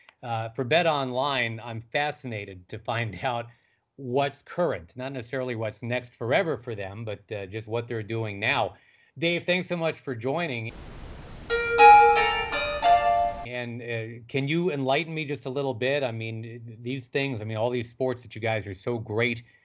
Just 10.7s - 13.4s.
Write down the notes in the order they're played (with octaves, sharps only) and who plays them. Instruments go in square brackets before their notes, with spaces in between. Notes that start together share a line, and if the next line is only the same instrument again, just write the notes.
[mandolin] A#4
A#4 G#5 D6 E6
A4 G5 A5 A#5
D5 D#6 F6
D5 F5 A5